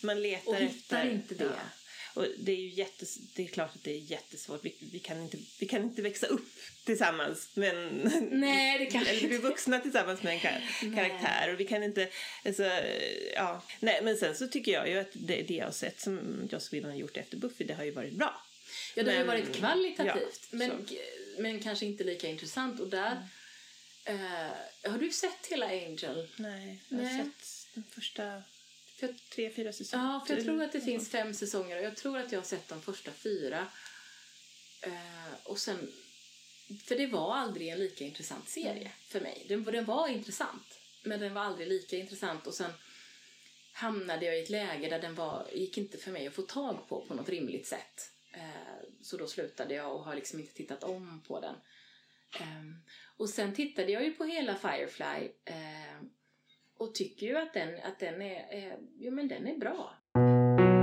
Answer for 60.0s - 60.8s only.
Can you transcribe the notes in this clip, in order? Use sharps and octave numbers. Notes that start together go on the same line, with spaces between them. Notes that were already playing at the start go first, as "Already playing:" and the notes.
B2
F#3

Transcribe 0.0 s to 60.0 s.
Man letar och hittar efter, inte det. Ja. Och det är ju jättes, det är klart att det är jättesvårt. Vi, vi, kan, inte, vi kan inte växa upp tillsammans med en, Nej, det kan eller bli vuxna tillsammans med en kar karaktär. Och vi kan inte, alltså, ja. Nej, men sen så tycker jag ju att det, det jag har sett som Joss Whedon har gjort efter Buffy, det har ju varit bra. Ja, det men, har ju varit kvalitativt. Ja, men, men kanske inte lika intressant. Och där, mm. uh, har du sett hela Angel? Nej, jag har Nej. sett den första för tre, fyra säsonger. Ja, för jag tror att det finns fem säsonger och jag tror att jag har sett de första fyra. Uh, och sen, för det var aldrig en lika intressant serie mm. för mig. Den, den var intressant, men den var aldrig lika intressant och sen hamnade jag i ett läge där den var, gick inte för mig att få tag på på något rimligt sätt. Uh, så då slutade jag och har liksom inte tittat om på den. Um, och sen tittade jag ju på hela Firefly uh, och tycker ju att den, att den är, är, jo, men den är bra.